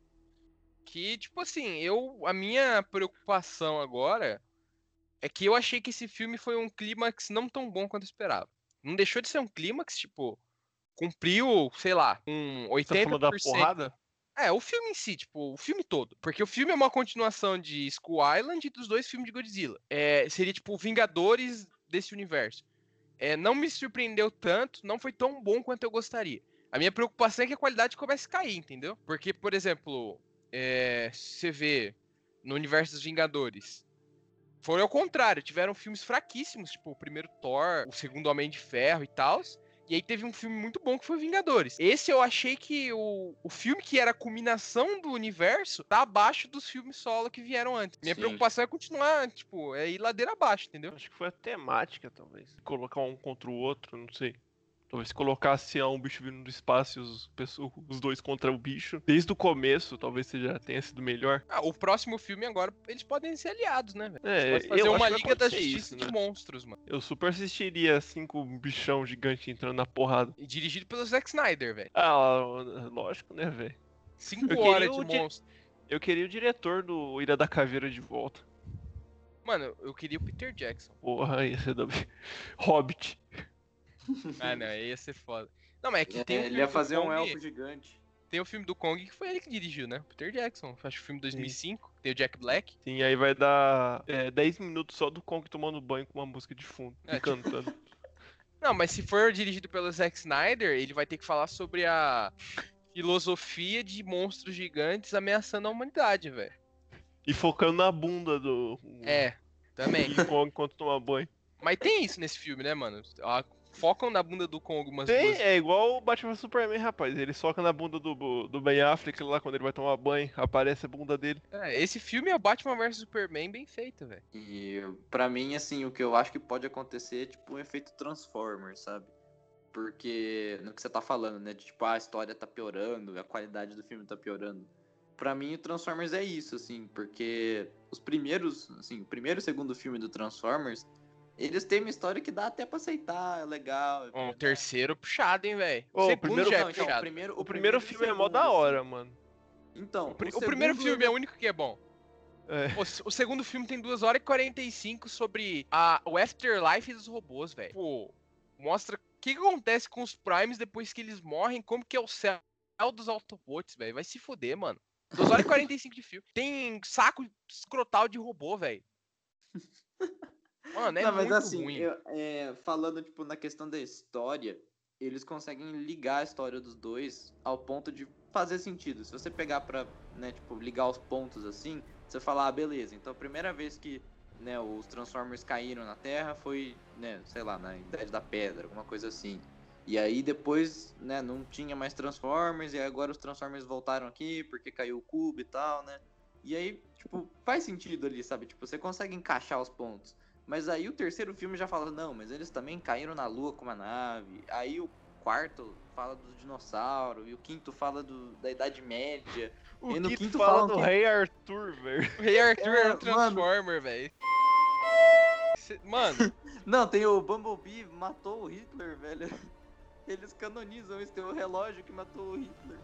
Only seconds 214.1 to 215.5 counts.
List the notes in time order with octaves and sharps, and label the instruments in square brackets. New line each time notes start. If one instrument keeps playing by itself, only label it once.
[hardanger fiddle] C6
E5